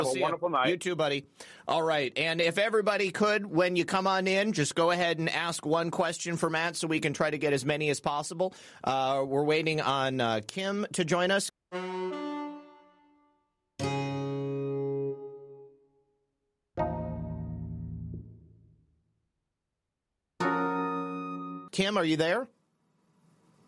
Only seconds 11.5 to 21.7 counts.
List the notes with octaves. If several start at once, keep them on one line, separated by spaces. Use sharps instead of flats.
F#3
D4
C#3 D#4 G#4
A1 D#2 F3 D#4
F3 C#4 F#4 A4 A#4 D#6